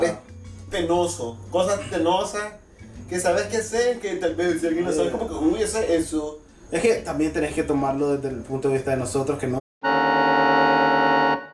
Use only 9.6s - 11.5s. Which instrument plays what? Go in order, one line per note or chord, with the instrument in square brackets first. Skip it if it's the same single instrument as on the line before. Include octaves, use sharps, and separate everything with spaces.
[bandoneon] D#2 D3 C#4 A#5 F#6